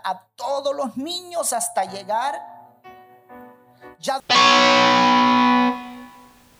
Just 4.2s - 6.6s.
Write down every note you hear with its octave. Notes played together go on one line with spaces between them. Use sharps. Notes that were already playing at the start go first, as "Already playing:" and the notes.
B3 C#5